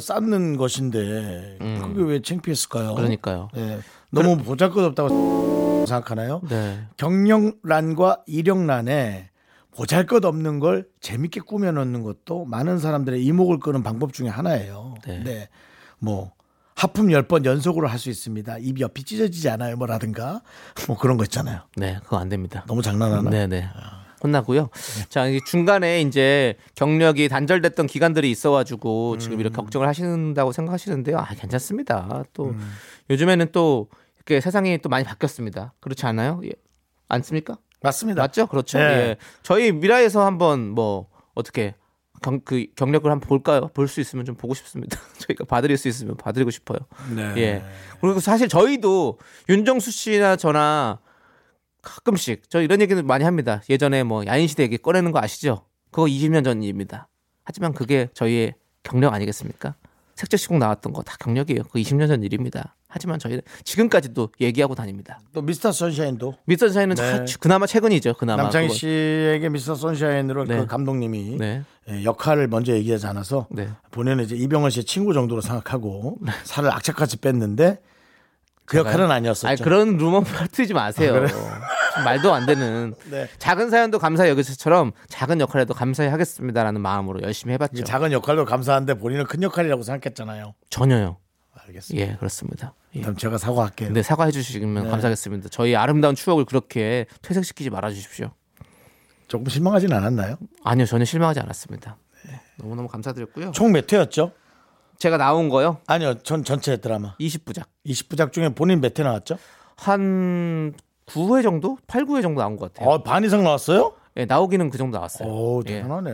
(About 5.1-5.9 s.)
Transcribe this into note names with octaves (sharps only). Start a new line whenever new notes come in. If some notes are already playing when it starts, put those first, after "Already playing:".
Already playing: A2 F3 C#4
D4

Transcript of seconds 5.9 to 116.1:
생각하나요? 네. 경력란과 이력란에 보잘것없는 걸 재밌게 꾸며놓는 것도 많은 사람들의 이목을 끄는 방법 중에 하나예요. 네. 네. 뭐 하품 10번 연속으로 할수 있습니다. 입 옆이 찢어지지 않아요. 뭐라든가 뭐 그런 거 있잖아요. 네, 그거 안 됩니다. 너무 장난하나? 네네. 혼나고요. 자, 이 중간에 이제 경력이 단절됐던 기간들이 있어가지고 지금 이렇게 걱정을 하신다고 생각하시는데요. 아, 괜찮습니다. 또 요즘에는 또 이렇게 세상이 또 많이 바뀌었습니다. 그렇지 않아요? 예. 않습니까? 맞습니다. 맞죠? 그렇죠. 네. 예. 저희 미라에서 한번 뭐 어떻게 경, 그 경력을 한번 볼까요? 볼수 있으면 좀 보고 싶습니다. 저희가 봐드릴 수 있으면 봐드리고 싶어요. 네. 예. 그리고 사실 저희도 윤정수 씨나 저나 가끔씩 저 이런 얘기는 많이 합니다. 예전에 뭐 야인시대 얘기 꺼내는 거 아시죠? 그거 20년 전 일입니다. 하지만 그게 저희의 경력 아니겠습니까? 색조시국 나왔던 거다 경력이에요. 그 20년 전 일입니다. 하지만 저희는 지금까지도 얘기하고 다닙니다. 또 미스터 선샤인도 미스터 샤인은 네. 차- 그나마 최근이죠. 그나마. 남창희 그건. 씨에게 미스터 선샤인으로 네. 그 감독님이 네. 예, 역할을 먼저 얘기하지 않아서 네. 본인은 이제 이병헌 씨의 친구 정도로 생각하고 살을 악착같이 뺐는데 그 역할은 아니었었죠. 아니 그런 루머 퍼뜨리지 마세요. 아, 그래? 좀 말도 안 되는 네. 작은 사연도 감사히 여기서처럼 작은 역할에도 감사히 하겠습니다라는 마음으로 열심히 해봤죠. 작은 역할도 감사한데 본인은 큰 역할이라고 생각했잖아요. 전혀요. 알겠습니다. 예, 그렇습니다. 예. 그럼 제가 사과할게요. 네, 사과해 주시면 감사하겠습니다. 저희 아름다운 추억을 그렇게 퇴색시키지 말아 주십시오. 조금 실망하진 않았나요? 아니요, 전혀 실망하지 않았습니다. 네, 너무너무 감사드렸고요. 총몇 회였죠? 제가 나온 거요. 아니요, 전 전체 드라마 20부작. 20부작 중에 본인 몇회 나왔죠? 한 9회 정도? 8, 9회 정도 나온 것 같아요. 어, 반 이상 나왔어요? 예, 나오기는 그 정도 나왔어요. 오, 예. 대단하네.